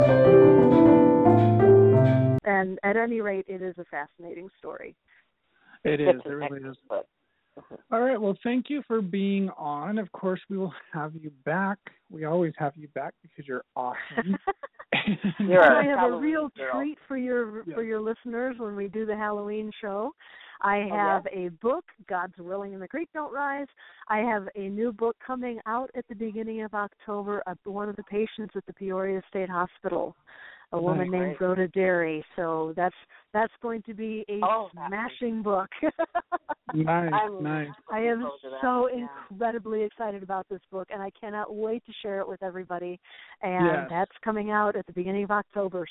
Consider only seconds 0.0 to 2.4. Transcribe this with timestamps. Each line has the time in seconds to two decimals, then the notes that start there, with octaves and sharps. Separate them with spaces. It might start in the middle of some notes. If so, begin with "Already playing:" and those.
Already playing: C3 D5
0.09 C5
0.24 E3 G4
0.42 D4
0.58 B3 D4
0.72 E4
0.86 D4
0.92 B3
1.25 A2 F4
1.59 A2 G4
1.93 C3